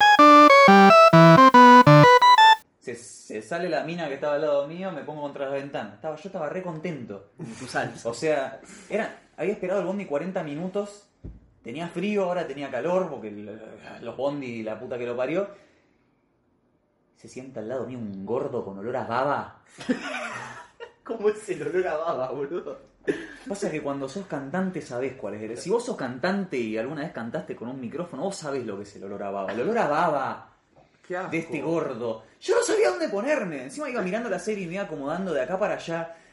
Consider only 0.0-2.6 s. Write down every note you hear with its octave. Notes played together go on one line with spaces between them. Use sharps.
G#5
D4
C#5
G3
E5
E3
C4
B3
D3
B4
B5
A5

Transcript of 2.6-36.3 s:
Se, se sale la mina que estaba al lado mío, me pongo contra la ventana. Estaba, yo estaba re contento. O sea, era, había esperado el bondi 40 minutos, tenía frío, ahora tenía calor, porque los bondi, la puta que lo parió. Se sienta al lado mío un gordo con olor a baba. ¿Cómo es el olor a baba, boludo? Pasa que cuando sos cantante sabés cuál es. Si vos sos cantante y alguna vez cantaste con un micrófono, vos sabés lo que es el olor a baba. El olor a baba de este gordo. Yo no sabía dónde ponerme. Encima iba mirando la serie y me iba acomodando de acá para allá,